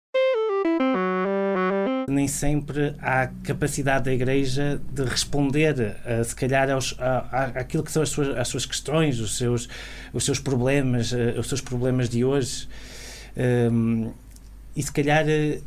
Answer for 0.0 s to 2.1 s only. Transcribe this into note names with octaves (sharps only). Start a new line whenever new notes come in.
C5
A4
G4
E4
C4
F#3
G3
F#3
G3
C4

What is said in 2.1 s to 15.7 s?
nem sempre há capacidade da Igreja de responder, uh, se calhar, aos, a, a, àquilo que são as suas, as suas questões, os seus, os seus problemas, uh, os seus problemas de hoje. Um, e se calhar uh,